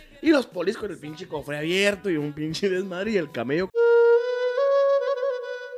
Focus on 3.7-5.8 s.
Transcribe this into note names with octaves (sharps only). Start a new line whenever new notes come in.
A#4
B4
C#5
B4
C#5
B4
C#5
B4
B4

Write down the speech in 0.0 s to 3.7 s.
Y los polis con el pinche cofre abierto y un pinche desmadre y el camello